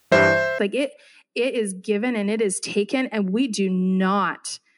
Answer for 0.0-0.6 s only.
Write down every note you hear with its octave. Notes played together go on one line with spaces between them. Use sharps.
G2 E3 G3 C5 E5